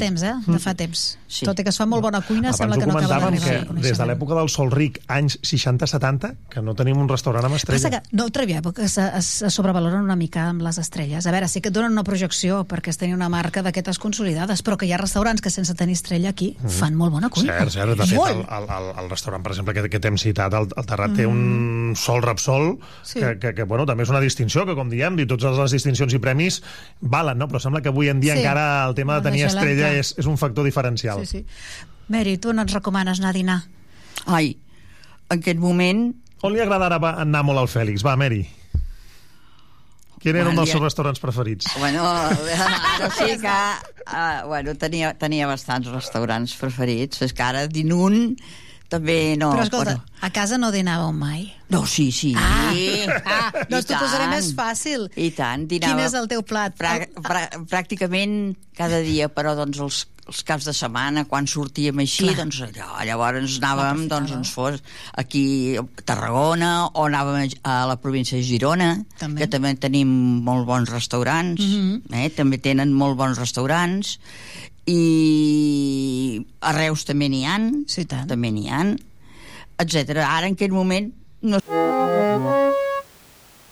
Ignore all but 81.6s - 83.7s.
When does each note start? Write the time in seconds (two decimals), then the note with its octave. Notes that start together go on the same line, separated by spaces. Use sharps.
81.68 E3 G#4
81.83 C4
81.99 F3
82.13 G#3
82.29 C3
82.44 C#4 C#5